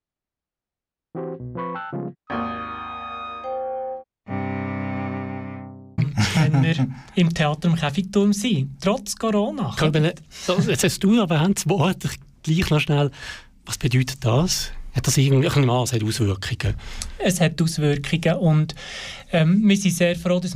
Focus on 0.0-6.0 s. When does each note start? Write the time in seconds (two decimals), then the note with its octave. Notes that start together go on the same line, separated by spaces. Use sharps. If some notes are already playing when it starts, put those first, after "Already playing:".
1.15 E3 C4 F#4 G4 C5
1.40 C2 B2
1.55 F3 C4 B4 B5 C#6
1.75 G5 A5 E6 F#6
1.93 C#3 F3 G3 G#3 B3 F4
2.30 G#1 D#2 D#6
3.44 C5 G5
4.28 G2 C3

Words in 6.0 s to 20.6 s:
mhm. wenn wir im Theater im Käfigturm sind, trotz Corona. Jetzt hast du erwähnt, das Wort, gleich noch schnell, was bedeutet das? Hat das irgendwie, nehme es hat Auswirkungen? Es hat Auswirkungen und ähm, wir sind sehr froh, dass